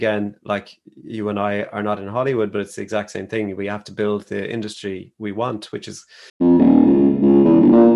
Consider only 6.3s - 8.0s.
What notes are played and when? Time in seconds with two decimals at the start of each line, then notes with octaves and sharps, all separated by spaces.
6.40 F2
6.58 D#1
6.86 C#2
7.22 C#2
7.45 E2
7.60 G1
7.72 A#2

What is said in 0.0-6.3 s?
again like you and i are not in hollywood but it's the exact same thing we have to build the industry we want which is